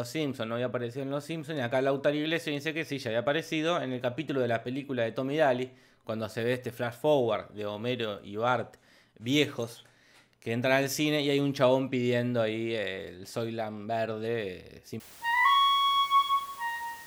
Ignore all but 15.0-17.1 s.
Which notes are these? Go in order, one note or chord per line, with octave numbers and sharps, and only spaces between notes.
A#5
B5
C#6
A#5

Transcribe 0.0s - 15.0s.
Los Simpsons, no había aparecido en Los Simpsons, y acá Lautaro Iglesias dice que sí, ya había aparecido en el capítulo de la película de Tommy Daly, cuando se ve este flash forward de Homero y Bart viejos que entran al cine y hay un chabón pidiendo ahí el Soyland verde eh, sin